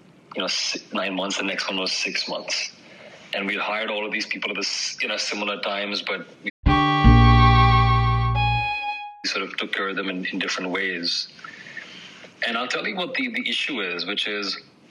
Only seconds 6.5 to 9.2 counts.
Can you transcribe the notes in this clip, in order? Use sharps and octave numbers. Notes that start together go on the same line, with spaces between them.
D3 G4 C#6
A#1
G#5